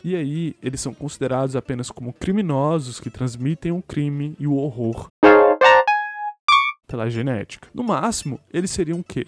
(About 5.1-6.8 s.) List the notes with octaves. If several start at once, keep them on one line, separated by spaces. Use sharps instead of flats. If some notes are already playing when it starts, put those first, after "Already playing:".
D#4 G#4 C5 C#5 F5 A5
C5 D5 F#5 A5 A#5
G#5
C#6 D6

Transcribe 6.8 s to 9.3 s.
pela genética. No máximo, eles seriam o quê?